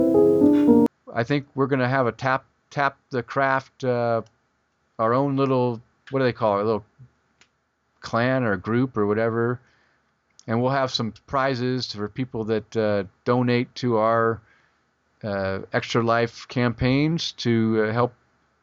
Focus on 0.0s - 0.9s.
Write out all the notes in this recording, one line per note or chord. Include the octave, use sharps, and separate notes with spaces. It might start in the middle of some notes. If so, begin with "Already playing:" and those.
Already playing: C4 E4 B4
G#4
D4
A#3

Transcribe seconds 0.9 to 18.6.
I think we're gonna have a tap tap the craft, uh, our own little what do they call it, a little clan or group or whatever, and we'll have some prizes for people that uh, donate to our uh, extra life campaigns to uh, help,